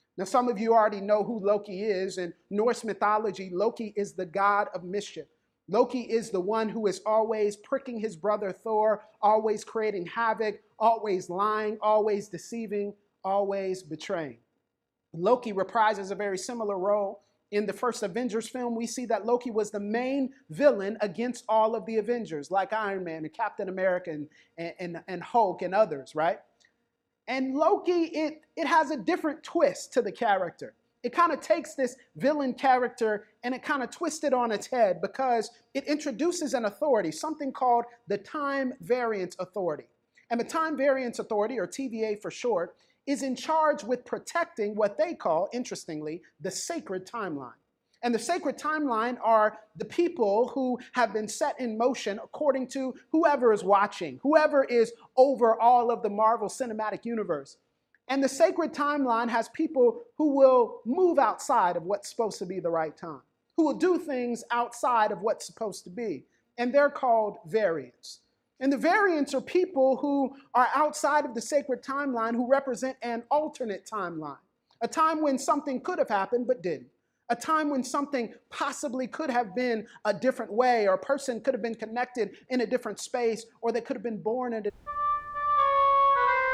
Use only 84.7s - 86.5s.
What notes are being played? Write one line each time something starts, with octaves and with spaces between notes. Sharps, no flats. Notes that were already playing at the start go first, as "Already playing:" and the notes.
D5
D5
C#5
B4
C5